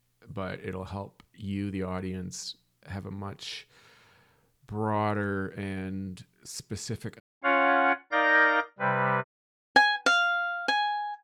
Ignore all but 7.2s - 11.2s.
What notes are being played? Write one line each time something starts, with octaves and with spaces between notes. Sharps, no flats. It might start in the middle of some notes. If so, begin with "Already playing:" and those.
C#4 F4 C#5 F5 F#5
D#4 A#4 D5 F5 G6 A#6
C3 G3 B4
G#5
F5
G#5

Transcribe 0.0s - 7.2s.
but it'll help you, the audience, have a much broader and specific